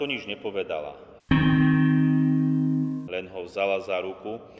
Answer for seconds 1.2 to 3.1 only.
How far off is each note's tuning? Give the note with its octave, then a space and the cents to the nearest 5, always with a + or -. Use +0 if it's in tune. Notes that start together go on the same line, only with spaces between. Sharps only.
D#3 +0 C4 +0